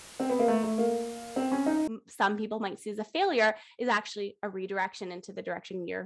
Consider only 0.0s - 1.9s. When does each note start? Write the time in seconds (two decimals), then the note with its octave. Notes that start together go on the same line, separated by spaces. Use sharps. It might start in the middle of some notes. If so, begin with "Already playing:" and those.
0.20 C4
0.30 B3
0.39 A#3
0.48 A3
0.63 A3
0.78 A#3
1.36 C4
1.52 C#4
1.66 D#4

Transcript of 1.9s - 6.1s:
some people might see as a failure is actually a redirection into the direction you're